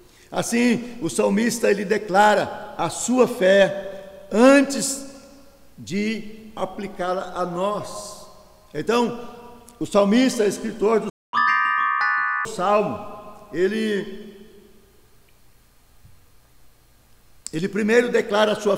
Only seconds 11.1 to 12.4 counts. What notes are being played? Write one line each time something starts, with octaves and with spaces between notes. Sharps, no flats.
B5 C6 D6 D#6 G#6 A6
G6 A#6 C7 D7 F7
F7
C#6 D6
G#5 F#6 A6 B6 D#7
F#6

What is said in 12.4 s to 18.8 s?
salmo, ele ele primeiro declara a sua